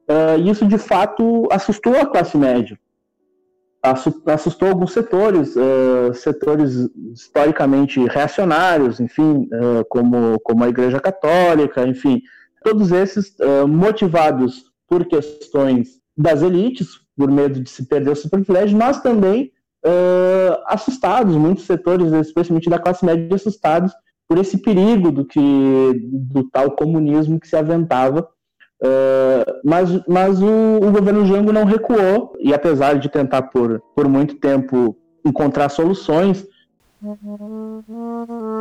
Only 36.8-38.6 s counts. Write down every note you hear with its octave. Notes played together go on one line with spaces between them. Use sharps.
G#3
G#3
G#3
A3
A3
A#3
A#3
A3